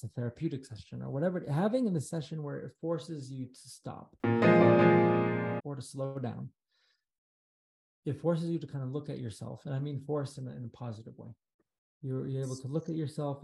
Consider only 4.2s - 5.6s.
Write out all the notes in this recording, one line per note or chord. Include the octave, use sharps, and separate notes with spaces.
A#2
F3 G#3 D#5
A#2 D5
F3 G#3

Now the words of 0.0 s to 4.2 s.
a therapeutic session or whatever having in the session where it forces you to stop